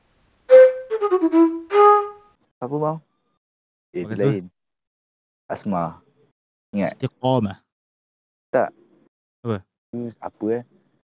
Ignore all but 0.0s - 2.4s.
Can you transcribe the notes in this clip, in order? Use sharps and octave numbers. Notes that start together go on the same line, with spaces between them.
C5
A4
G#4
F#4
E4
E4
G#4